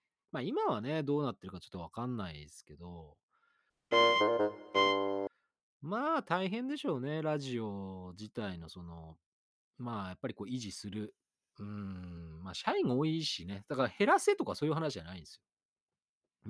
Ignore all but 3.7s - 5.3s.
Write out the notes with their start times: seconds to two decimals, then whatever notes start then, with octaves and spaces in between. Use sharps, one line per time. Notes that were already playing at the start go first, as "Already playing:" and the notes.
3.92 A#2 C6
4.20 G#2
4.29 A#2
4.39 G#2
4.75 G2 C6